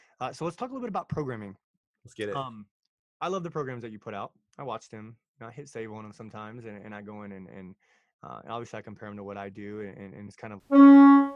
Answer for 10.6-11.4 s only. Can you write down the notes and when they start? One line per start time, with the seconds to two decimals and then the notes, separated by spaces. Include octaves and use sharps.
10.70 C#4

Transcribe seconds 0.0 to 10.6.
uh, so let's talk a little bit about programming. Let's get it. Um, I love the programs that you put out. I watch them. I hit save on them sometimes, and, and I go in and and, uh, and obviously I compare them to what I do, and, and it's kind of